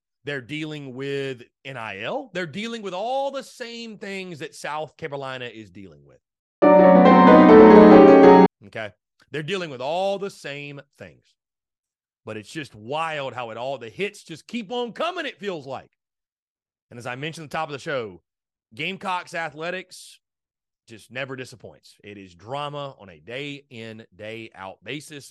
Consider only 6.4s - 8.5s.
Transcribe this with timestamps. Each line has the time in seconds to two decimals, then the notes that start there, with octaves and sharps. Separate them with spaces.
6.62 F#3 D4 D5
6.79 F#3 C#4 C#5
6.95 B3
7.05 C4 C5
7.11 F#3
7.27 B3 D#4 B4
7.43 D#4
7.48 A3 A4
7.59 F#3
7.70 G#4
7.75 D#4
7.91 C#4 G4
8.08 C#4
8.23 F#3 G#4